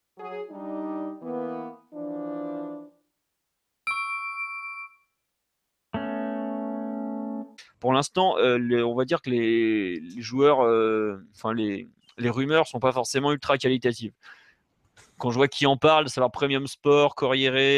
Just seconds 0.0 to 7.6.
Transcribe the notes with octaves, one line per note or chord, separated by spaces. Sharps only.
F#3 G#4
G3 D4 D#4
E3 A#3 B3
E3 F3 D4
C#6 E6 D7
A3 B3 C#4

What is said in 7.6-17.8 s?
Pour l'instant, euh, on va dire que les, joueurs, enfin les, les rumeurs sont pas forcément ultra qualitatives. Quand je vois qui en parle, savoir Premium Sport, Corriere,